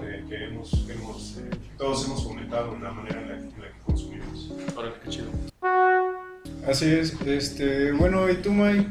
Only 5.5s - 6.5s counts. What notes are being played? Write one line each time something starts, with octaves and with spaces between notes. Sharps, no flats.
F#4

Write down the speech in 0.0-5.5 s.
Eh, que hemos, que hemos, eh, todos hemos comentado en la manera en la, en la que consumimos. Órale, qué chido.